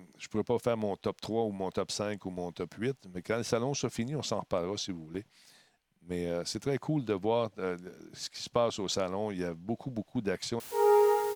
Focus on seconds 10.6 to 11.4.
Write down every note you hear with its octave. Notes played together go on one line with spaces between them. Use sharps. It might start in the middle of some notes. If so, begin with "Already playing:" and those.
G#4 A#4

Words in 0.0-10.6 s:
je ne pourrais pas faire mon top 3 ou mon top 5 ou mon top 8, mais quand le salon sera fini, on s'en reparlera si vous voulez. Mais euh, c'est très cool de voir euh, ce qui se passe au salon. Il y a beaucoup, beaucoup d'actions.